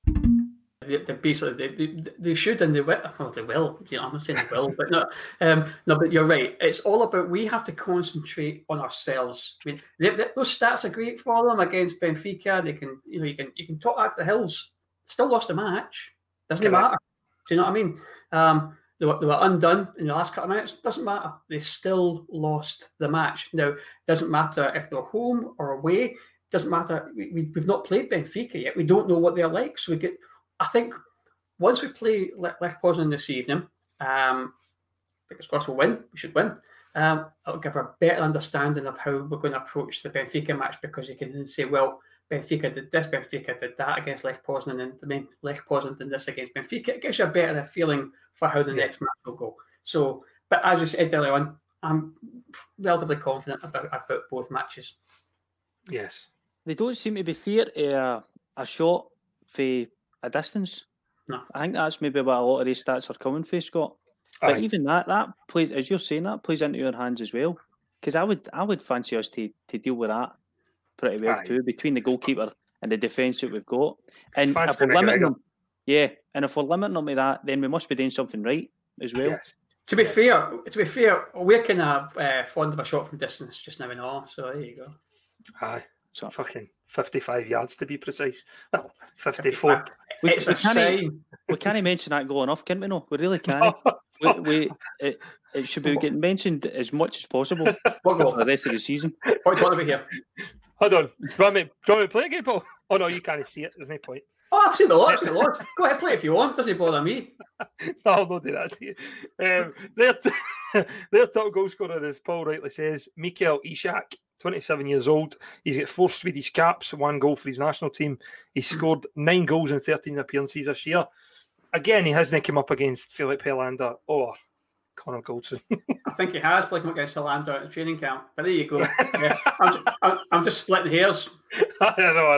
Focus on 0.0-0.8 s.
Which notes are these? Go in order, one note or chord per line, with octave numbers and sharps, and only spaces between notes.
D#4
D4
A#3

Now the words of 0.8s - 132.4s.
they, they basically they, they, they, should and they will. Well, they will. You know, I'm not saying they will, but no, um, no. But you're right. It's all about we have to concentrate on ourselves. I mean, they, those stats are great for them against Benfica. They can, you know, you can you can talk back the hills. Still lost a match. Doesn't matter. Do you know what I mean? Um, they were, they were undone in the last couple of minutes. Doesn't matter. They still lost the match. Now, doesn't matter if they're home or away. Doesn't matter. We, we, have not played Benfica yet. We don't know what they're like. So we get. I think once we play Lech Poznan this evening, um, because of course we'll win. We should win. Um, it'll give a better understanding of how we're going to approach the Benfica match because you can then say, well, Benfica did this, Benfica did that against Lech Poznan, and then Lech Poznan did this against Benfica. It gives you a better feeling for how the yeah. next match will go. So, but as you said earlier on, I'm relatively confident about, about both matches. Yes. They don't seem to be fear uh, a shot for a distance. No. I think that's maybe what a lot of these stats are coming for, Scott. But Aye. even that, that plays as you're saying, that plays into your hands as well. Because I would, I would fancy us to to deal with that pretty well Aye. too between the goalkeeper and the defence that we've got. And if we're limiting them, yeah, and if we're limiting them to that, then we must be doing something right as well. Yes. To be fair, to be fair, we're kind of uh, fond of a shot from distance just now and all. So there you go. Aye, so fucking fifty-five yards to be precise. Well, fifty-four. We, it's we, a can't, we can't mention that going off, can we? No, we really can't. we, we it, it should be getting mentioned as much as possible for the rest of the season. What are you talking about here? Hold on. Do you want me, do you want me to play again, Paul? Oh, no, you can't see it. There's no point. Oh, I've seen the lot. I've seen the lot. Go ahead, play if you want. Doesn't bother me. no, I'll not do that to you. Um, their, t- their top goal scorer, as Paul rightly says, Mikael Ishak, 27 years old. He's got four Swedish caps, one goal for his national team. He's scored nine goals in 13 appearances this year. Again, he hasn't come up against Filip Helander or Connor Goldson. I think he has played him against Orlando at the training camp. But there you go. Yeah, I'm, just, I'm, I'm, just splitting hairs. I know, I